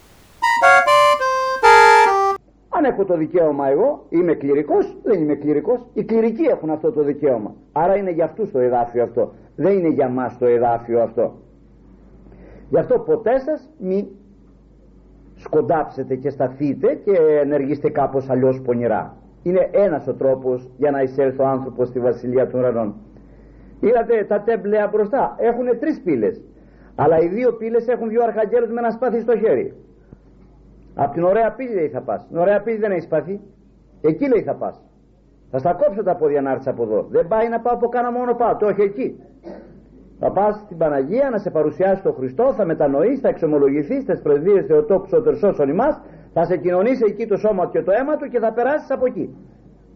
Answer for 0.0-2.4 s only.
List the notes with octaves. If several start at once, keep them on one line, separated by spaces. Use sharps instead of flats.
A#5 B5
C#5 F5 F#5
D5 C6
C5
G#4 A#4 A5
G4